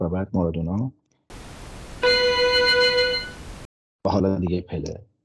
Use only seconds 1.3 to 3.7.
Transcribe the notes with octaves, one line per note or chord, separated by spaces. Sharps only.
B4 F#6 C7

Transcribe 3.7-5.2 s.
و حالا دیگه پله.